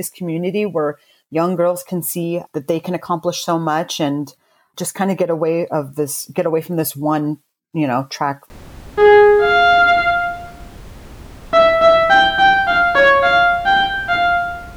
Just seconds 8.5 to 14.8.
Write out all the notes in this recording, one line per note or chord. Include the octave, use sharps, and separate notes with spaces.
G#4
F5
E5
E5
G5
G5
F5
C#5
F5
G5
F5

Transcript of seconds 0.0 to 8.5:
this community where young girls can see that they can accomplish so much and just kind of get away of this, get away from this one, you know, track